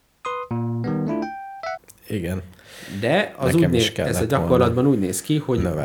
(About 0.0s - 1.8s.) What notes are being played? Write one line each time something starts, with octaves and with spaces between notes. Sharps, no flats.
B4 C6 D#6
A#2
D#3 G3 B3
A3 D4 E4 F4
G5
E5 F#5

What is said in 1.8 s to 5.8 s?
Igen. De az Nekem úgy néz, ez a gyakorlatban úgy néz ki, hogy, növeszteni.